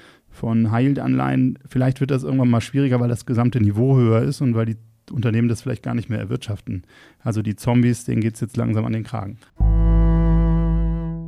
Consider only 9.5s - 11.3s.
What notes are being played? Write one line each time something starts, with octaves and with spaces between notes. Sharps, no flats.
G#1 E3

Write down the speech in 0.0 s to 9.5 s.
von High-Yield-Anleihen, vielleicht wird das irgendwann mal schwieriger, weil das gesamte Niveau höher ist und weil die Unternehmen das vielleicht gar nicht mehr erwirtschaften. Also die Zombies, denen geht es jetzt langsam an den Kragen.